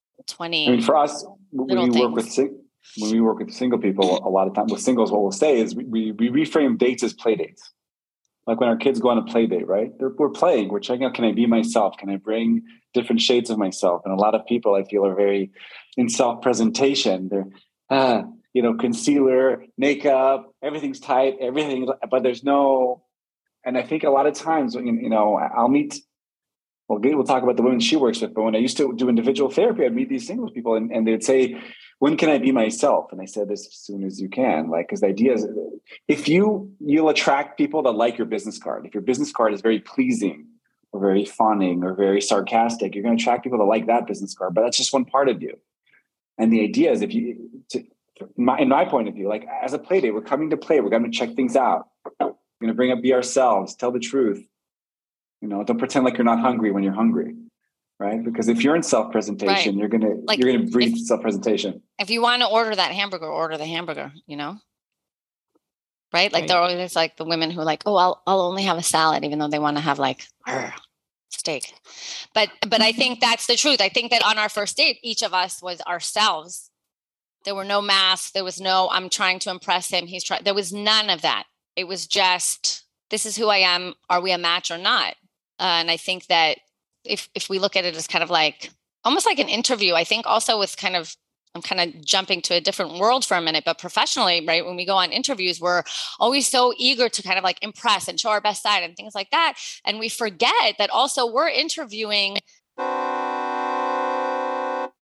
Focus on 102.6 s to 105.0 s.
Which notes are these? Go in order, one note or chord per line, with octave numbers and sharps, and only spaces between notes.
C4 D4 F#4 B4 C5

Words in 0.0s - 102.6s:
20 I mean, for us, when we work things. with when we work with single people, a lot of times with singles, what we'll say is we, we, we reframe dates as play dates. Like when our kids go on a play date, right? They're, we're playing. We're checking out, can I be myself? Can I bring different shades of myself? And a lot of people I feel are very in self presentation. They're, ah, you know, concealer, makeup, everything's tight, everything, but there's no, and I think a lot of times, you know, I'll meet well, we'll talk about the women she works with. But when I used to do individual therapy, I'd meet these singles people and, and they'd say, when can I be myself? And I said this as soon as you can, like, because the idea is if you, you'll attract people that like your business card. If your business card is very pleasing or very fawning or very sarcastic, you're going to attract people that like that business card, but that's just one part of you. And the idea is if you, to, my, in my point of view, like as a play date, we're coming to play, we're going to check things out. We're going to bring up be ourselves, tell the truth. You know, don't pretend like you're not hungry when you're hungry right? Because if you're in self presentation, right. you're gonna like, you're gonna breathe self presentation. If you want to order that hamburger, order the hamburger. You know, right? Like right. there are always like the women who are like, oh, I'll I'll only have a salad, even though they want to have like steak. But but I think that's the truth. I think that on our first date, each of us was ourselves. There were no masks. There was no I'm trying to impress him. He's trying. There was none of that. It was just this is who I am. Are we a match or not? Uh, and I think that if if we look at it as kind of like almost like an interview, I think also with kind of I'm kind of jumping to a different world for a minute, but professionally, right? When we go on interviews, we're always so eager to kind of like impress and show our best side and things like that. And we forget that also we're interviewing